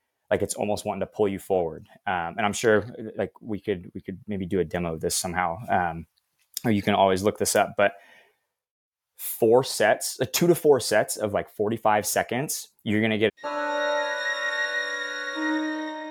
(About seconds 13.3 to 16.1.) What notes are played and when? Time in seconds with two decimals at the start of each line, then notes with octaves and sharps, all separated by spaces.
13.43 D4 B4 C#5 E5 B5 F6 A#6
15.36 D#4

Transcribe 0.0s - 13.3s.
like it's almost wanting to pull you forward. Um, and i'm sure like we could we could maybe do a demo of this somehow um, or you can always look this up but four sets uh, two to four sets of like 45 seconds you're going to get